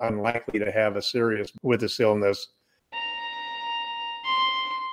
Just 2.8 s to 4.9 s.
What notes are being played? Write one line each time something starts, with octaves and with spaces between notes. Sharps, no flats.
A#5
C6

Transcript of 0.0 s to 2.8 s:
unlikely to have a serious with this illness